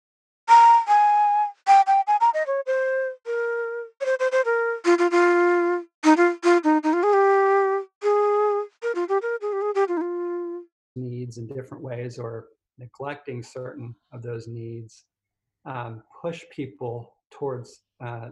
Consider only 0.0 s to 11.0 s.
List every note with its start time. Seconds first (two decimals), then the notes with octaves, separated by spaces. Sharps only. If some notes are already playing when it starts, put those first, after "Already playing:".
0.49 A#5
0.88 G#5
1.68 G5
1.87 G5
2.07 G#5
2.21 A#5
2.34 D#5
2.47 C#5
2.67 C5
3.26 A#4
4.01 C#5
4.06 C5
4.20 C5
4.32 C5
4.45 A#4
4.85 F4
4.99 F4
5.11 F4
6.04 D#4
6.17 F4
6.44 F4
6.64 D#4
6.84 D#4
6.93 F4
7.03 G#4
7.13 G4
8.03 G#4
8.83 A#4
8.95 F4
9.09 G4
9.22 A#4
9.41 G#4
9.53 G4
9.62 G#4
9.75 G4
9.88 F4
9.97 D#4
10.01 F4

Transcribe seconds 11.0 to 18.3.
needs in different ways or neglecting certain of those needs um, push people towards uh,